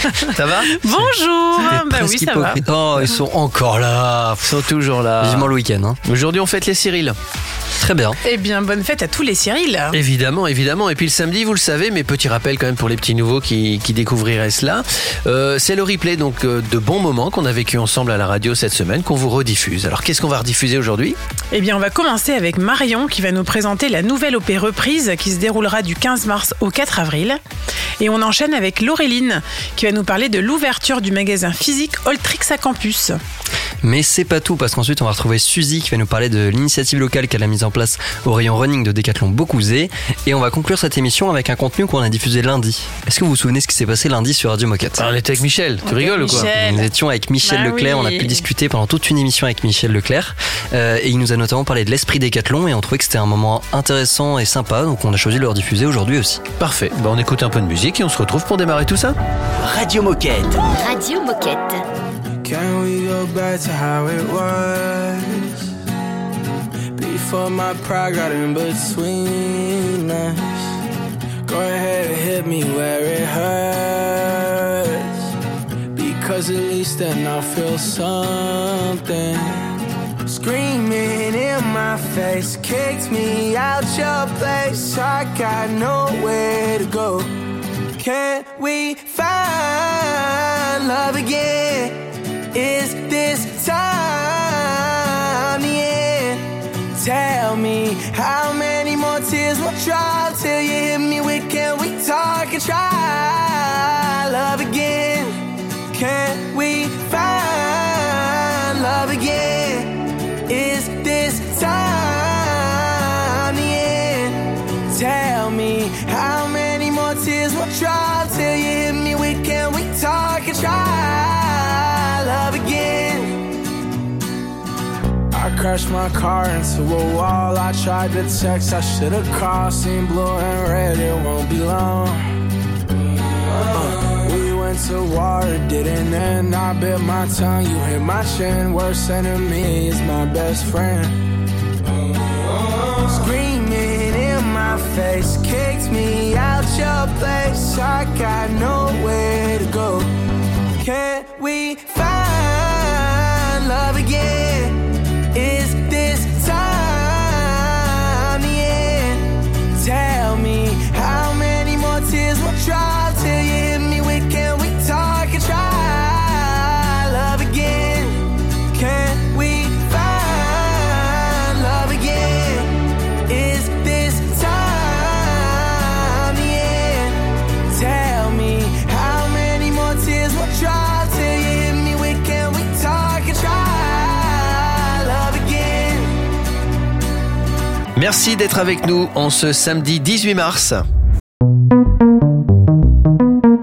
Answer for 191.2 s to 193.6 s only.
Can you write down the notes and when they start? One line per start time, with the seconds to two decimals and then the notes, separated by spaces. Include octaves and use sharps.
191.41 B2
191.71 B3
191.86 F#1
192.01 A#3
192.22 D3
192.49 G2
192.68 D#3
192.83 B1
193.05 D#3
193.20 B3
193.44 A#3